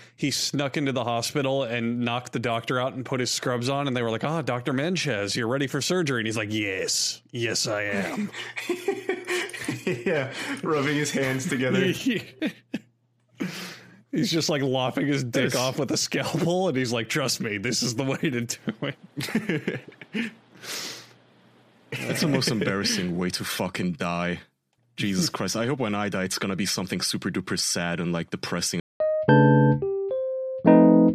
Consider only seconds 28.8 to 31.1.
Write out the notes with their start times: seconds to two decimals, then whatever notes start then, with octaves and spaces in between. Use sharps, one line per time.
29.00 D#5
29.28 C#3 A3 D4 B4 A5 G6
29.82 G4
30.11 C5
30.65 F3 A3 C4 D#4 B4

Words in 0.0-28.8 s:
he snuck into the hospital and knocked the doctor out and put his scrubs on, and they were like, "Ah, Doctor Menchez, you're ready for surgery," and he's like, "Yes, yes, I am." yeah, rubbing his hands together. he's just like lopping his dick off with a scalpel, and he's like, "Trust me, this is the way to do it." That's the most embarrassing way to fucking die. Jesus Christ. I hope when I die, it's gonna be something super duper sad and like depressing